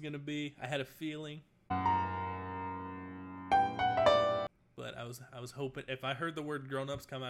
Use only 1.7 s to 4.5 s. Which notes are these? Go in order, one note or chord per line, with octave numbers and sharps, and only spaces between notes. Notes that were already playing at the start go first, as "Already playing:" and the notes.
Already playing: F#2 F#5
A#5
G5
F#5
E5
D5